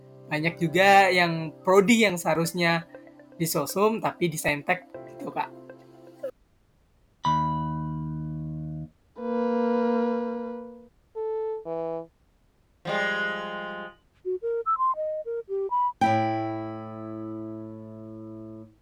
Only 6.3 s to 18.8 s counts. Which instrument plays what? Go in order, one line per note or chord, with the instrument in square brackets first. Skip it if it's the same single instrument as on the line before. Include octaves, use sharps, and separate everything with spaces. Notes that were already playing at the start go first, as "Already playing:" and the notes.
[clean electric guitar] D#2 B5
[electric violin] A#3 B4
[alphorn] A4
E3
[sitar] F3 G3 G#3
[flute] F#4
A#4
E6
C6
D#5
A#4
G4
B5
[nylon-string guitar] A2 E4 G5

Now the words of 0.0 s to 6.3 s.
banyak juga yang prodi yang seharusnya di Sosum tapi di Sentek gitu Kak.